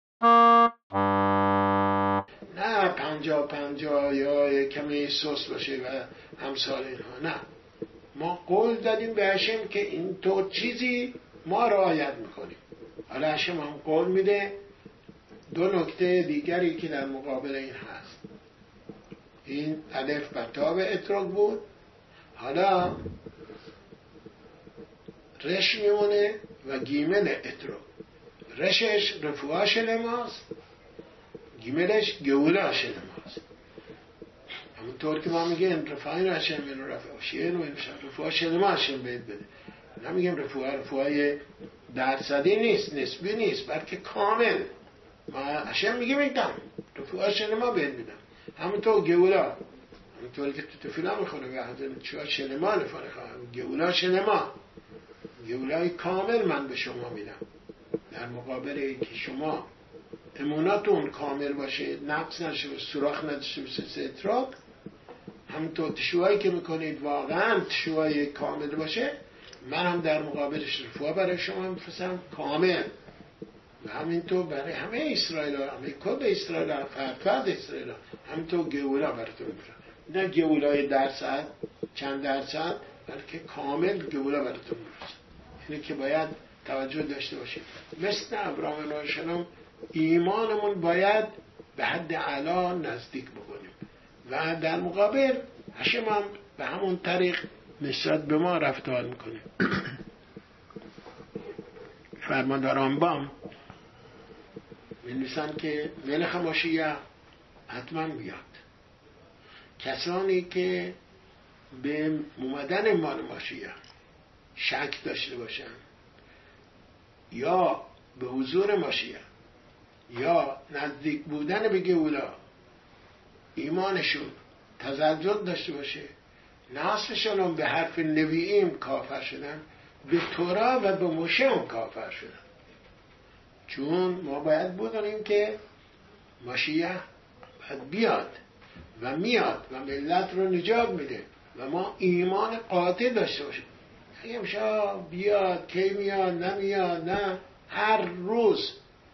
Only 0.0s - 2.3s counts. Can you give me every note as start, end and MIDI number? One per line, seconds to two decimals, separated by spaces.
0.22 0.66 58
0.93 2.19 43